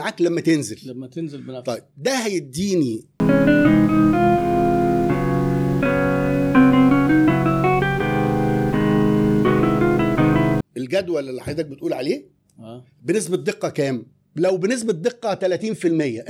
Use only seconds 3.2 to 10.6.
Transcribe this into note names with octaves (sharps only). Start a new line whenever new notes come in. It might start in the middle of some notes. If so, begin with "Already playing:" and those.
Already playing: C3 E3 G#3
C#4
D4
C3 E3 G#3 D#4
D#4
F4
C3 E3 G#3
C#3 F#3 B3
C#3 F#3 B3 C#4
C#3 F#3 B3 C4
C4
C#4
D#4
C#3 F#3 B3 E4
E4
F#4
G4
C3 D#3 G#3 B3 G4
C3 D#3 G#3 B3
C3 D#3 G#3 B3 F#4
E4
F4
E4
C3 D#3 G#3 B3 D#4
E4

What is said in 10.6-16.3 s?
الجدول اللي حضرتك بتقول عليه. آه. بنسبة دقة كام؟ لو بنسبة دقة 30%